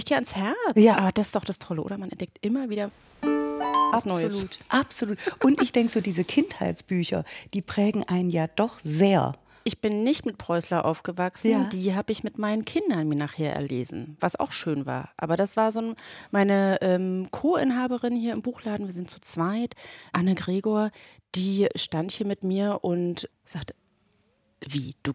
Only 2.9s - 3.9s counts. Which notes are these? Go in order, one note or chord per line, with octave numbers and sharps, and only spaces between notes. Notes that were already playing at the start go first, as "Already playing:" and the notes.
D4 A4
F#5 A5 B5
C6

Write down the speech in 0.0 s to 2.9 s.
dir ans Herz. Ja. Aber das ist doch das Tolle, oder? Man entdeckt immer wieder